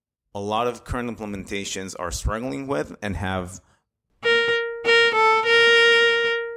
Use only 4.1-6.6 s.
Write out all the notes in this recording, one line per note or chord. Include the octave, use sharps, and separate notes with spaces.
A#4
A#4
A4
A#4